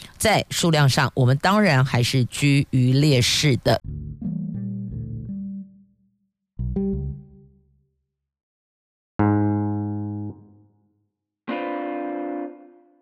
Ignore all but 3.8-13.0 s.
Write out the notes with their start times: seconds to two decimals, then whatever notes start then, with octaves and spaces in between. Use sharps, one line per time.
3.84 G#1 D2
4.22 E3 G3 A3 A#3
4.54 A#2 G3
4.89 A1 D2 A#2
5.29 G3
6.59 B1
6.76 G3
6.93 C#2
9.19 G#2
11.49 C4 D4 F4 B4 C5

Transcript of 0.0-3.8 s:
在数量上，我们当然还是居于劣势的。